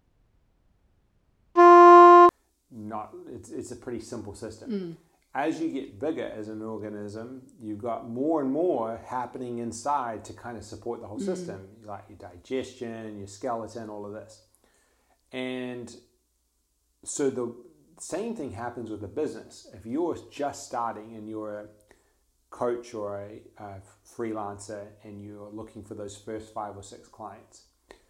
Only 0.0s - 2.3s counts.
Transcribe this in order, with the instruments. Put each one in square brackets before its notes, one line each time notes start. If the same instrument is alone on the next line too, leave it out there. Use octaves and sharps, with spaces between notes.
[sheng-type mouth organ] F4